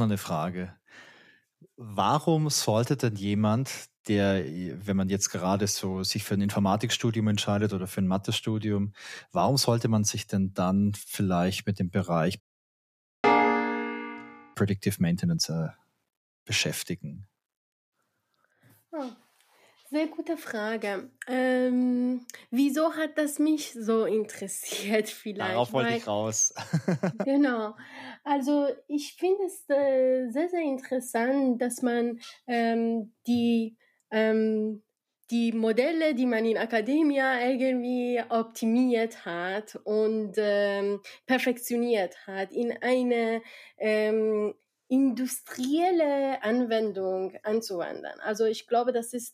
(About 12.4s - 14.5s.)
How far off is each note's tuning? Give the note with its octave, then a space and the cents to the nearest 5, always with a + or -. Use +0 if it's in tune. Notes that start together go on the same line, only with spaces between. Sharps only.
A#3 +15 D4 -5 G#4 +0